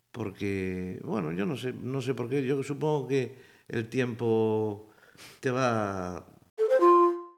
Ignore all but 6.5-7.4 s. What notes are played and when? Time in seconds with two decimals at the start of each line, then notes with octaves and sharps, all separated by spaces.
6.59 A4
6.70 C5
6.81 F4